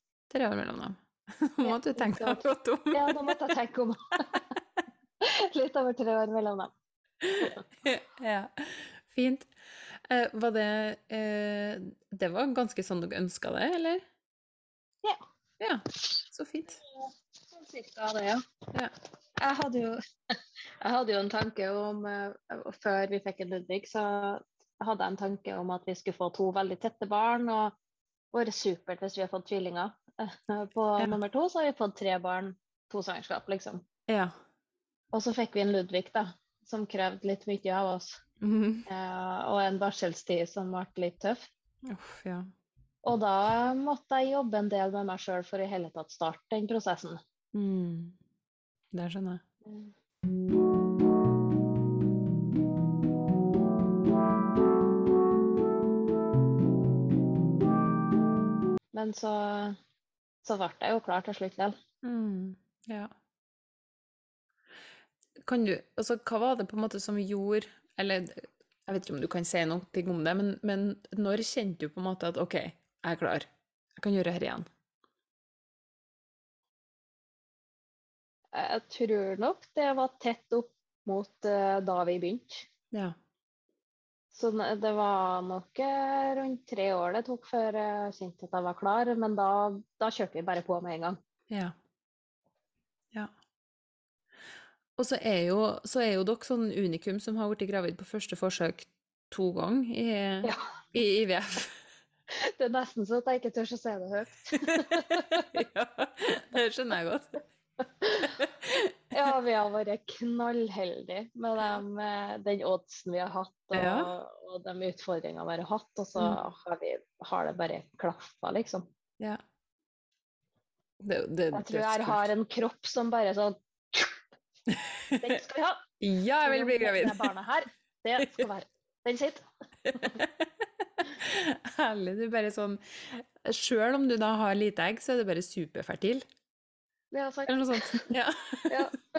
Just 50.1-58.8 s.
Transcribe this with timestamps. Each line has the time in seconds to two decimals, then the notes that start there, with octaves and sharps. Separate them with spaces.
50.23 F#3
50.49 A3 D#4 F#4
50.74 F#3
50.99 A3 D#4 F#4
51.25 B2
51.50 G3 D#4
51.76 B2
52.01 G3 D#4
52.26 E3
52.52 B3 D#4
52.77 E3
53.03 B3 D#4
53.28 F#3
53.54 A3 E4 G4
53.79 F#3
54.05 A3 E4 G4
54.30 G3
54.55 C4 F#4 A4
54.81 G3
55.06 C4 F#4 A4
55.31 A3
55.57 E4 A4
55.83 A3
56.08 E4 A4
56.33 C3
56.59 F#3 C4 D#4
56.84 C3
57.10 F#3 C4 D#4
57.35 E3
57.61 A3 D#4 G4
57.86 E3
58.11 A3 D#4 G4
58.37 G3
58.62 F#4